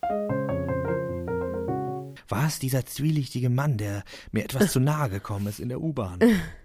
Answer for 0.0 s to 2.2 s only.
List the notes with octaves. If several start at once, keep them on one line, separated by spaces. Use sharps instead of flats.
F5
G#3 D#5
C#3 C5
F2 C#5
C#3 C5
A#4
F3 C5
F2
F2 A#4
C5
G#3
A#4
C#3 F#4
C#3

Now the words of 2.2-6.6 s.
War es dieser zwielichtige Mann, der mir etwas zu nahe gekommen ist in der U-Bahn?